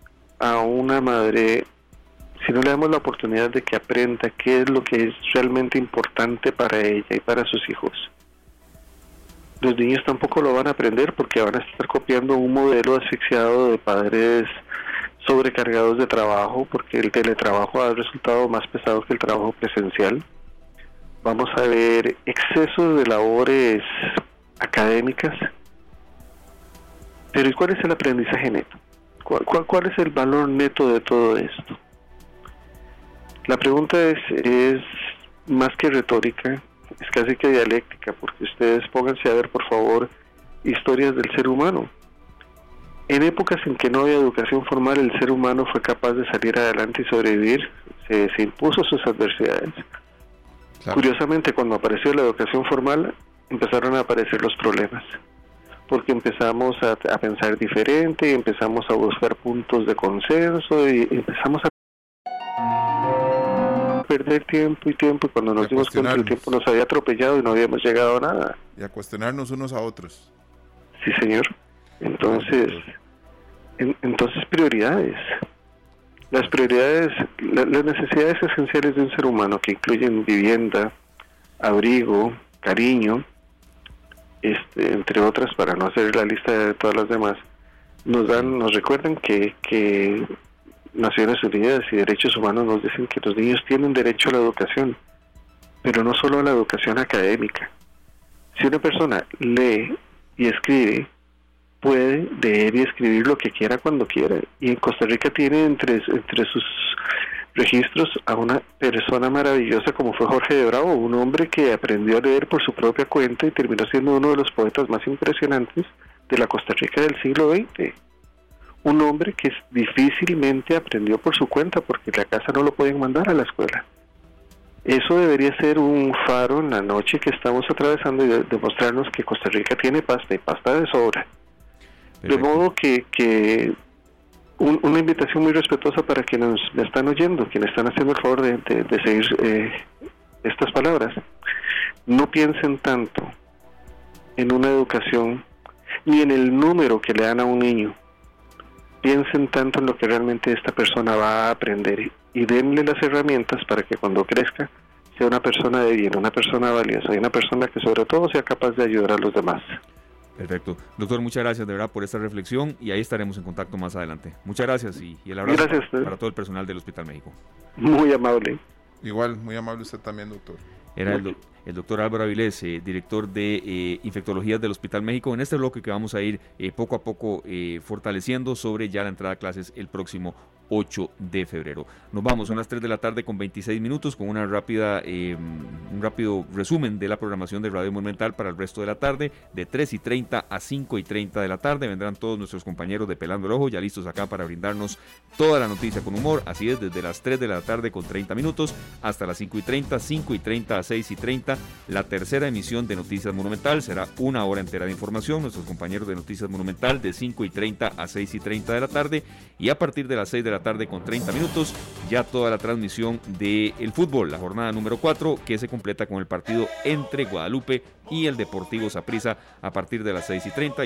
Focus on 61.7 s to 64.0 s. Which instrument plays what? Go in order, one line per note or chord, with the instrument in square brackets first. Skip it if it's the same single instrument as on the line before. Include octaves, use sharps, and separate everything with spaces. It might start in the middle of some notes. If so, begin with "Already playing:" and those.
[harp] F#5
A#5
A#2
F4
D4
C3
C3
F6
G2
B3
C4
D6